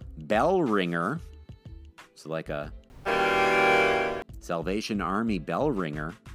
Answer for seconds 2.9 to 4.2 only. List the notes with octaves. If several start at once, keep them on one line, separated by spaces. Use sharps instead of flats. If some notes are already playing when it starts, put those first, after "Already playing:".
F#2 D#3 E3 G3 A#3